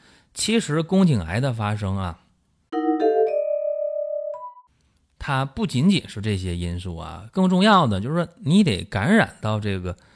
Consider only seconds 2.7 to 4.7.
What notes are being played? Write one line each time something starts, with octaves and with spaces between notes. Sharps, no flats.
D#4 E4 A#4 F#5
G4 A4 D#5 F5
D5 D#5
B5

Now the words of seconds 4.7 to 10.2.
它不仅仅是这些因素啊，更重要的就是说你得感染到这个